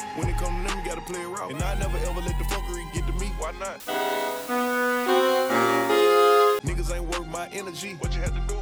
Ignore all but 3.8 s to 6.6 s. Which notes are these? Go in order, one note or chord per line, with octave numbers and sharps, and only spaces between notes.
C#3 G3 B3 D#4 E5 F#5
B3
C4 F#4
A#2 G3 C#4
F4 G#4 C5